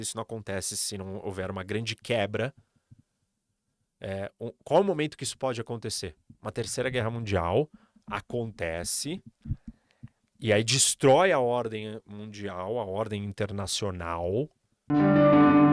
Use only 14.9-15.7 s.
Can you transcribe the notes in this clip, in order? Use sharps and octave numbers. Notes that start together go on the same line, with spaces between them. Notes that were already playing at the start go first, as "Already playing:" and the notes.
Already playing: D3
G3
D4
D3
D3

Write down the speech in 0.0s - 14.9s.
Isso não acontece se não houver uma grande quebra É, um, qual o momento que isso pode acontecer? Uma terceira guerra mundial acontece e aí destrói a ordem mundial, a ordem internacional.